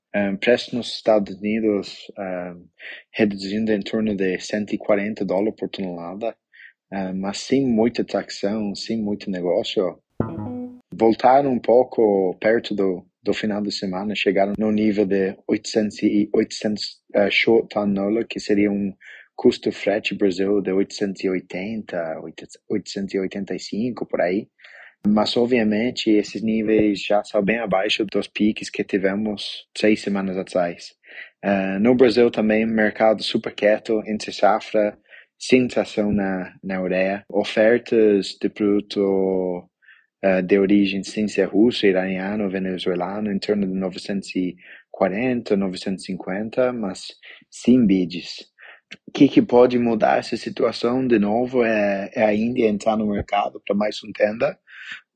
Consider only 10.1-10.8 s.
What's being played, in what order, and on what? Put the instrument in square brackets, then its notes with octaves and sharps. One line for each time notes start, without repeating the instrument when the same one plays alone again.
[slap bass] A2
E3
G#2
B3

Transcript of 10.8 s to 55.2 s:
Voltaram um pouco perto do, do final de semana chegaram no nível de 800, e 800 uh, short ton NOLA, que seria um custo frete Brasil de 880, 885 por aí. Mas, obviamente, esses níveis já são bem abaixo dos piques que tivemos seis semanas atrás. Uh, no Brasil também, mercado super quieto, entre safra, sem tração na, na ureia, ofertas de produto uh, de origem sem ser russo, iraniano, venezuelano, em torno de 940, 950, mas sem bids. O que, que pode mudar essa situação de novo é, é a Índia entrar no mercado para mais um tenda,